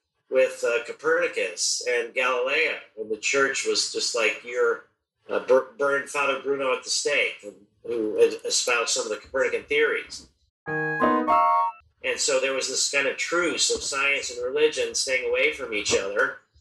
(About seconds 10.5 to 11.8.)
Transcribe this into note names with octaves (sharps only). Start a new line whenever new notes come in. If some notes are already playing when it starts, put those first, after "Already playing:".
D#3 G#5
A#3 B3 D#4 C6
D#5 F5 A#5 C#6 E6